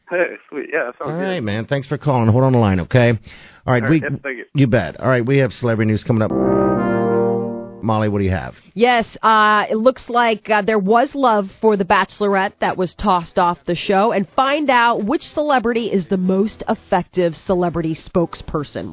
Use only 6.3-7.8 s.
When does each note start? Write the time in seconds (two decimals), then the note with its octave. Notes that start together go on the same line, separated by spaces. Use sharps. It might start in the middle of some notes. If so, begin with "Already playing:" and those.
Already playing: C2 A#2 G3
6.42 D#4
6.74 A#2 G3 A#3 F4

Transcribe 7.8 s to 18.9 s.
Molly, what do you have? Yes, uh, it looks like uh, there was love for the Bachelorette that was tossed off the show, and find out which celebrity is the most effective celebrity spokesperson.